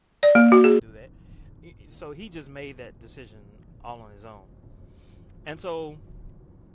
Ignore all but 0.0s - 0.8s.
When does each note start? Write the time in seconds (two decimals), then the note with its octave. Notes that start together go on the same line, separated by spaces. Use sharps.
0.23 D5
0.35 A#3
0.52 F#4
0.64 G#4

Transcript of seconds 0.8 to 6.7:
do that. So he just made that decision all on his own. And so